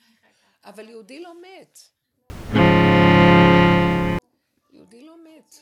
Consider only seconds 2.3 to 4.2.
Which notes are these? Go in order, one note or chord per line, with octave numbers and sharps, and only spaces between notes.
G#2 C#3 F3